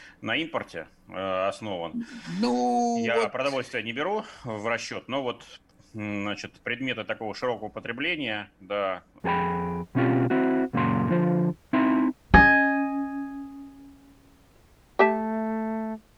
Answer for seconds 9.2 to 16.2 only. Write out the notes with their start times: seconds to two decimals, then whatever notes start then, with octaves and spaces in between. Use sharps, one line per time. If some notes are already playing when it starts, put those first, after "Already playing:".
9.24 F2 G#4 A4 G5 B5
9.95 B2 C4 C#4 F4 G4
10.30 C4 E4 F#4
10.73 C#2 F#2 A#2 C#3 F#3 C6
11.09 D3 F3 F4 C5
11.73 C4 D#4 E4 E5 C6
12.34 C#4 D#5 G#5
14.99 A3 G4 E5 A5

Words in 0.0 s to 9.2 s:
на импорте э, основан, ну, я вот... продовольствие не беру в расчет, но вот значит, предметы такого широкого потребления, да,